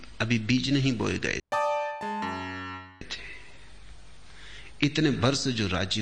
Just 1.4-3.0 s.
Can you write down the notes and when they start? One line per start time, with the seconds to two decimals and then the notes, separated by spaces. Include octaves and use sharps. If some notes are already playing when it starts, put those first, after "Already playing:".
1.52 D5 G5 A5 D6 D#6
2.01 G#3 A5
2.22 F#2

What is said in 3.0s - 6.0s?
थे। इतने भर से जो राज़ी